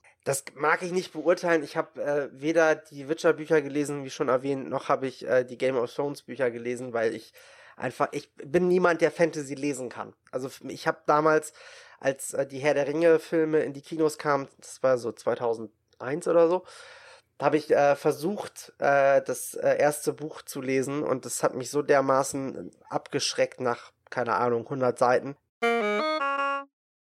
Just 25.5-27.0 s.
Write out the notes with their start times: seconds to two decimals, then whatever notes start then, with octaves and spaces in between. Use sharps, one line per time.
25.63 A#3
25.81 G#3
26.00 D#4
26.20 C#4
26.38 C#4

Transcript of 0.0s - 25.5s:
Das mag ich nicht beurteilen. Ich habe äh, weder die Witcher-Bücher gelesen, wie schon erwähnt, noch habe ich äh, die Game of Thrones-Bücher gelesen, weil ich einfach, ich bin niemand, der Fantasy lesen kann. Also ich habe damals, als äh, die Herr der Ringe-Filme in die Kinos kamen, das war so 2001 oder so, habe ich äh, versucht, äh, das äh, erste Buch zu lesen und das hat mich so dermaßen abgeschreckt nach keine Ahnung, 100 Seiten.